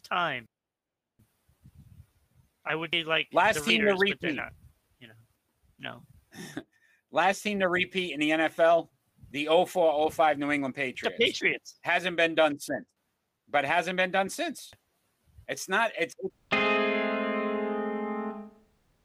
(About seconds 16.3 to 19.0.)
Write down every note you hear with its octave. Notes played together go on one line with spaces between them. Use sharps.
G#3 A3 C4 G#4